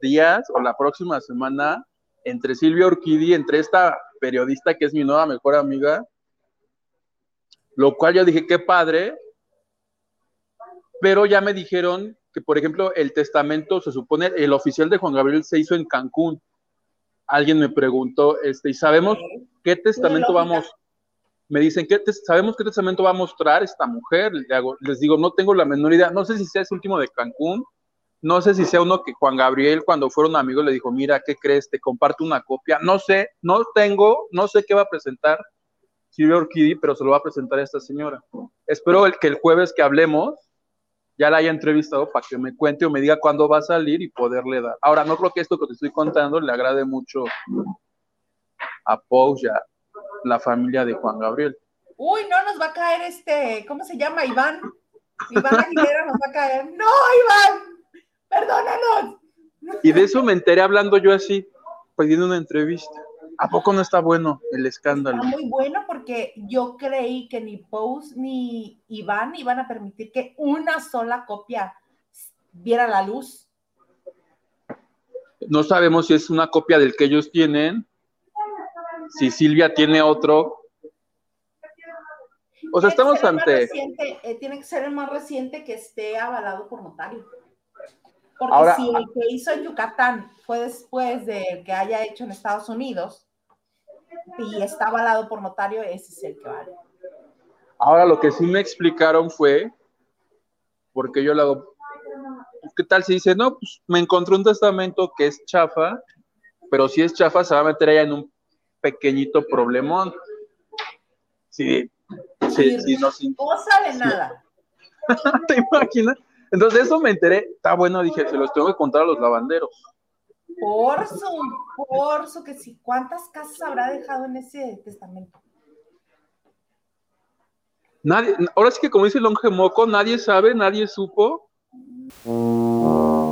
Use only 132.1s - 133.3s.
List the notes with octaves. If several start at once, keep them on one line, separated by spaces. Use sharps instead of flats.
A#2
D#2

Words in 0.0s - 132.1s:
días o la próxima semana entre Silvia Orquídea, entre esta periodista que es mi nueva mejor amiga, lo cual yo dije, qué padre, pero ya me dijeron que, por ejemplo, el testamento, se supone, el oficial de Juan Gabriel se hizo en Cancún. Alguien me preguntó, este, ¿y sabemos qué testamento vamos? Me dicen, ¿qué ¿sabemos qué testamento va a mostrar esta mujer? Les digo, no tengo la menor idea, no sé si sea ese último de Cancún, no sé si sea uno que Juan Gabriel cuando fueron amigos le dijo, mira, ¿qué crees? Te comparto una copia. No sé, no tengo, no sé qué va a presentar Silvia Orquídea, pero se lo va a presentar a esta señora. Espero que el jueves que hablemos ya la haya entrevistado para que me cuente o me diga cuándo va a salir y poderle dar. Ahora, no creo que esto que te estoy contando le agrade mucho a Pau y a la familia de Juan Gabriel. Uy, no nos va a caer este, ¿cómo se llama? Iván. Iván Aguilera nos va a caer. No, Iván, perdónanos. Y de eso me enteré hablando yo así, pidiendo una entrevista. ¿A poco no está bueno el escándalo? Está muy bueno porque yo creí que ni Pose ni Iván iban a permitir que una sola copia viera la luz. No sabemos si es una copia del que ellos tienen, si Silvia tiene otro. O sea, estamos ante. Eh, tiene que ser el más reciente que esté avalado por notario. Porque si el que hizo en Yucatán fue después del que haya hecho en Estados Unidos, y está avalado por notario, ese es el que vale. Ahora lo que sí me explicaron fue, porque yo le hago, ¿qué tal si dice, no, pues me encontré un testamento que es chafa, pero si es chafa se va a meter allá en un pequeñito problemón. Sí, sí, sí, no, no sale nada. ¿Te imaginas? Entonces eso me enteré, está bueno, dije, se los tengo que contar a los lavanderos. Por su, por su que sí. ¿Cuántas casas habrá dejado en ese testamento? Nadie, ahora sí que como dice longe moco, nadie sabe, nadie supo.